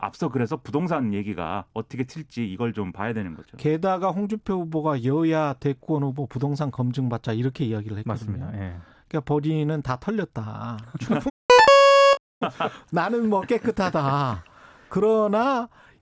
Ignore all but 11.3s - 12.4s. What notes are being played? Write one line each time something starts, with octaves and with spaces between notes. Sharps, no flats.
B4
A5
C#5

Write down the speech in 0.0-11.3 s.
앞서 그래서 부동산 얘기가 어떻게 튈지 이걸 좀 봐야 되는 거죠. 게다가 홍준표 후보가 여야 대권 후보 부동산 검증 받자 이렇게 이야기를 했거든요. 맞습니다. 예. 그러니까 본인은 다 털렸다.